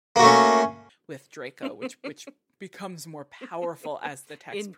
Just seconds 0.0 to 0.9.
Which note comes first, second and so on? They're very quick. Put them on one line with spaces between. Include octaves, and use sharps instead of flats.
A#3 F#4 A3 C#4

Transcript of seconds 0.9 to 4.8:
with Draco, which which becomes more powerful as the text Indeed.